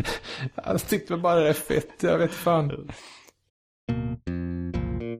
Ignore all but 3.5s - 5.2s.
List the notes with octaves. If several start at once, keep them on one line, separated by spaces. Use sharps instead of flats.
D1 B2 A#3
F2
F#1 C2 A#2 F3
A#2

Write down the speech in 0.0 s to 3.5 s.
Jag tyckte väl bara det är fett. Jag vet fan.